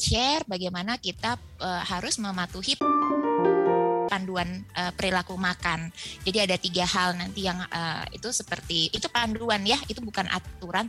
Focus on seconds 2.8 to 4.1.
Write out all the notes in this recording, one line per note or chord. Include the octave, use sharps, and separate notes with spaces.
D4 D6
C6
D4
A#4
F3
G4
F3 A#4